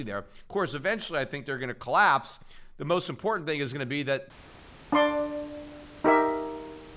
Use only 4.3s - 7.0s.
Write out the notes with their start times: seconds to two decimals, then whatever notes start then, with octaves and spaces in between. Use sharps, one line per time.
4.92 D4 D5 C6
6.04 D#4 G4 A#4 E5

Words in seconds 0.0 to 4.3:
there. Of course, eventually, I think they're going to collapse. The most important thing is going to be that